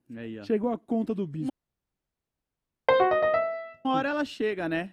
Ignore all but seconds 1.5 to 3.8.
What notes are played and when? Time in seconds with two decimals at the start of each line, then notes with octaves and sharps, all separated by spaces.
2.89 C5
3.00 F#4
3.11 D#5
3.22 D#5
3.34 E5